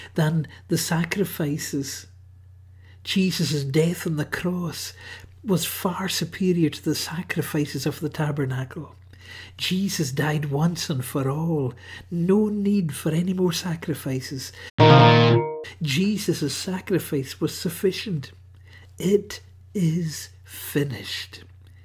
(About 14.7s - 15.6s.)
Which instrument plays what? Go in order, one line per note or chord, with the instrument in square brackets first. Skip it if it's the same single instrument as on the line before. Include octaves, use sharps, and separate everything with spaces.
[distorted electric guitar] A#2 [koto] D#3
[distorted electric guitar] C3 [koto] F3
[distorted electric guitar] A#2 [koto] D#3